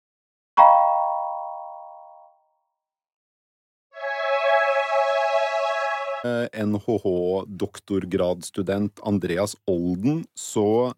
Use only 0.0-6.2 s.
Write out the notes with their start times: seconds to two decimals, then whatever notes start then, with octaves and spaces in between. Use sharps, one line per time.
0.57 D#5 F5 G5 A#5 B5 C#6
3.90 C#5 E5 G#5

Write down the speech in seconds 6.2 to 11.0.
NHH-doktorgradsstudent Andreas Olden så